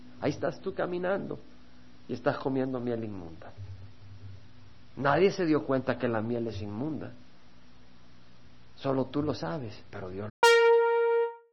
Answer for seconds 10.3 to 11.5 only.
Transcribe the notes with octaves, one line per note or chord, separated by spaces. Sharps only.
A#4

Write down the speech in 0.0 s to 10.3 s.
Ahí estás tú caminando y estás comiendo miel inmunda. Nadie se dio cuenta que la miel es inmunda. Solo tú lo sabes, pero Dios